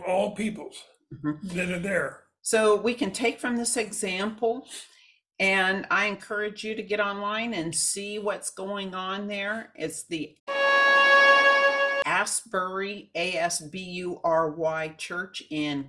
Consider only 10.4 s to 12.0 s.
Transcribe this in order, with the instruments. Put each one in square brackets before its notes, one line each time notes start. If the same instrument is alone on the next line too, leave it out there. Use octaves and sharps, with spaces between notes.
[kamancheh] C#5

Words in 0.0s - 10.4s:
all peoples mm-hmm. that are there. So we can take from this example, and I encourage you to get online and see what's going on there. It's the